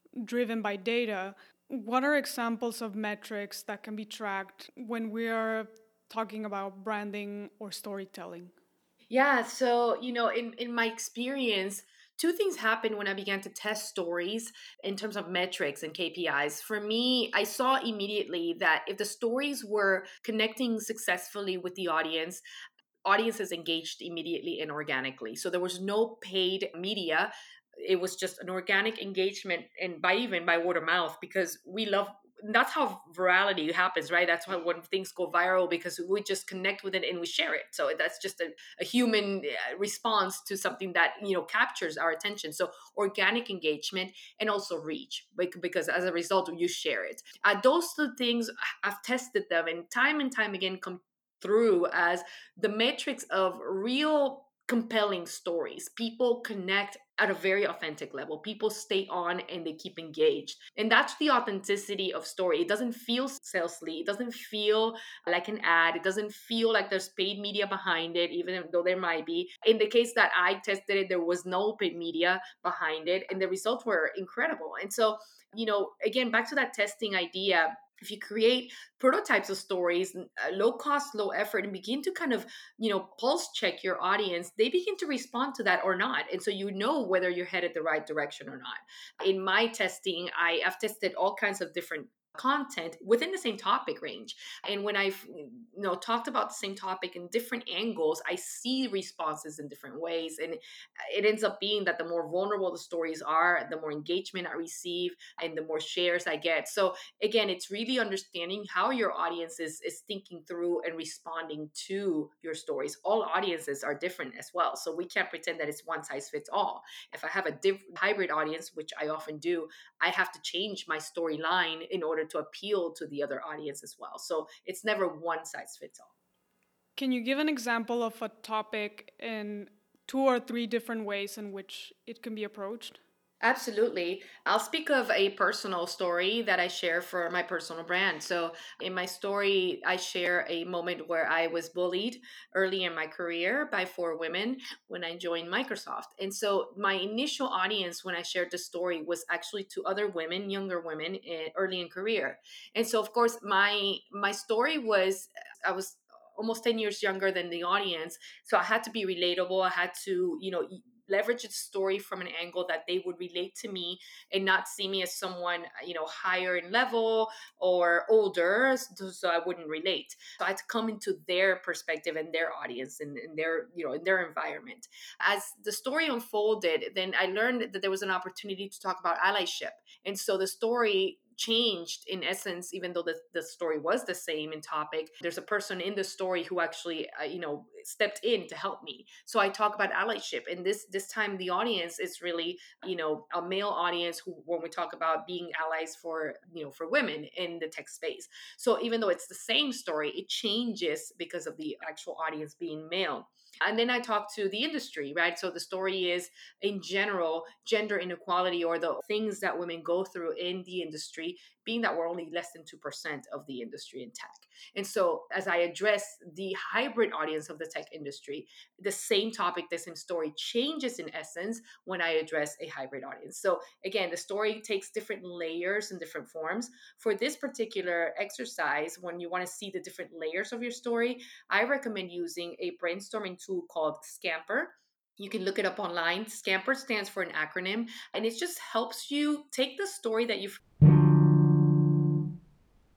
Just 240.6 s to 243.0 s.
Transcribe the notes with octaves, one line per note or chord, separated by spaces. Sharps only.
D3 F3 F#3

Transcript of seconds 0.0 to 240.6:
driven by data. What are examples of metrics that can be tracked when we are talking about branding or storytelling? Yeah, so, you know, in, in my experience, two things happened when I began to test stories in terms of metrics and KPIs. For me, I saw immediately that if the stories were connecting successfully with the audience, audiences engaged immediately and organically. So there was no paid media it was just an organic engagement and by even by word of mouth because we love that's how virality happens, right? That's why when things go viral because we just connect with it and we share it. So that's just a, a human uh, response to something that you know captures our attention. So organic engagement and also reach, because as a result you share it. Uh, those two things I've tested them and time and time again come through as the metrics of real compelling stories. People connect at a very authentic level. People stay on and they keep engaged. And that's the authenticity of story. It doesn't feel salesy. It doesn't feel like an ad. It doesn't feel like there's paid media behind it, even though there might be. In the case that I tested it, there was no paid media behind it. And the results were incredible. And so, you know, again, back to that testing idea if you create prototypes of stories uh, low cost low effort and begin to kind of you know pulse check your audience they begin to respond to that or not. And so you know whether you're headed the right direction or not. In my testing i have tested all kinds of different content within the same topic range. And when i've you know talked about the same topic in different angles i see responses in different ways. And uh, it ends up being that the more vulnerable the stories are the more engagement i receive and the more shares i get. So again it's really understanding how your audience is, is thinking through and responding to your stories. All audiences are different as well. So we can't pretend that it's one size fits all. If i have a diff- hybrid audience which i often do i have to change my storyline in order order to appeal to the other audience as well. So it's never one size fits all. Can you give an example of a topic in two or three different ways in which it can be approached? Absolutely. I'll speak of a personal story that I share for my personal brand. So, in my story, I share a moment where I was bullied early in my career by four women when I joined Microsoft. And so, my initial audience when I shared the story was actually to other women, younger women eh, early in career. And so, of course, my my story was I was almost 10 years younger than the audience so i had to be relatable i had to you know leverage its story from an angle that they would relate to me and not see me as someone you know higher in level or older so i wouldn't relate. So i had to come into their perspective and their audience and, and their you know in their environment. As the story unfolded then i learned that there was an opportunity to talk about allyship. And so the story changed in essence even though the, the story was the same in topic there's a person in the story who actually uh, you know stepped in to help me. So i talk about allyship and this this time the audience is really you know a male audience who when we talk about being allies for you know for women in the tech space. So even though it's the same story it changes because of the actual audience being male. And then I talk to the industry, right? So the story is, in general, gender inequality or the things that women go through in the industry, being that we're only less than 2% of the industry in tech. And so as I address the hybrid audience of the tech industry, the same topic, the same story changes in essence when I address a hybrid audience. So again, the story takes different layers and different forms. For this particular exercise, when you want to see the different layers of your story, I recommend using a brainstorming tool called Scamper. You can look it up online. Scamper stands for an acronym, and it just helps you take the story that you've